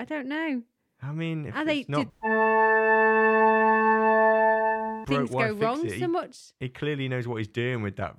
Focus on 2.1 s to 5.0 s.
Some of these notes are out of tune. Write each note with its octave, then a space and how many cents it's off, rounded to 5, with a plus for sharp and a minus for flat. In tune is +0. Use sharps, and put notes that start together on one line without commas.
A3 +0 A5 +0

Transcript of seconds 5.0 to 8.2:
Did things broke, why go wrong it? So much? He clearly knows what he's doing with that